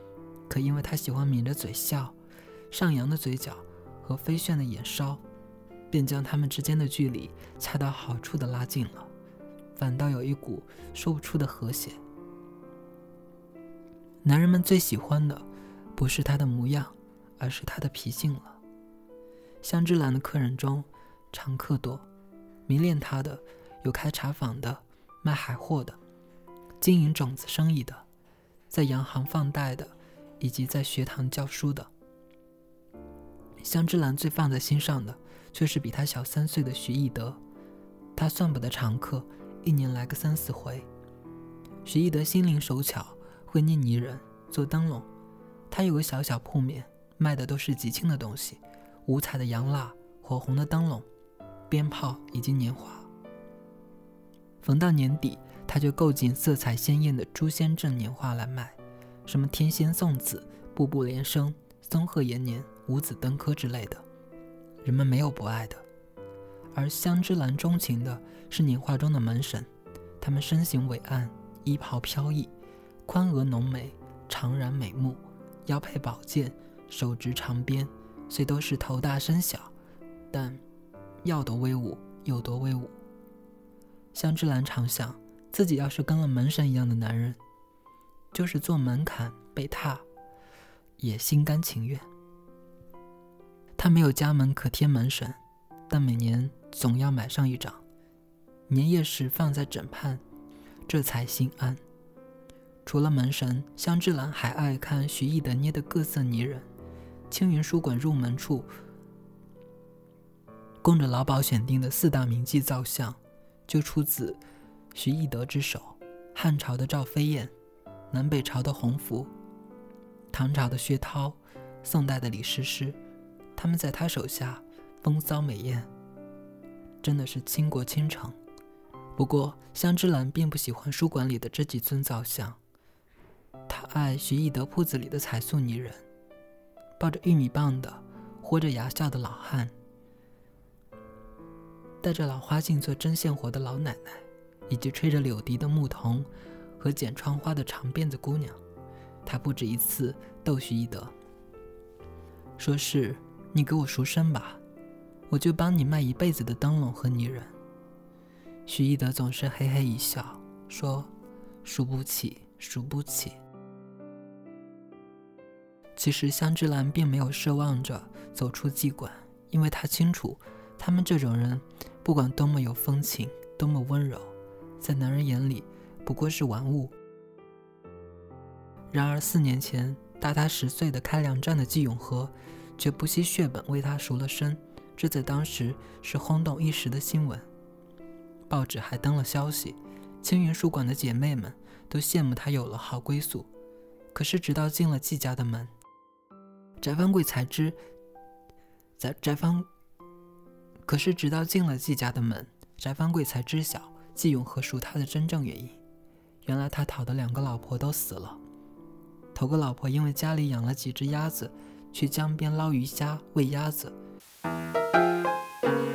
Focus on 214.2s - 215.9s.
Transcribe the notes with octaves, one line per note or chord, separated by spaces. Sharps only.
E2
A#4 E5
F3 F4 G#4 E5 G5 F6
C5 G#5
C#3 A#3 B3